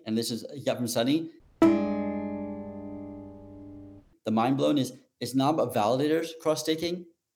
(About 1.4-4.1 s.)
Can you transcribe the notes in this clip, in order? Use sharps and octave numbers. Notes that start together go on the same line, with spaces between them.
G2 G#3 D4 E4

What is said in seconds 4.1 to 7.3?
The mind blown is it's not about validators cross staking.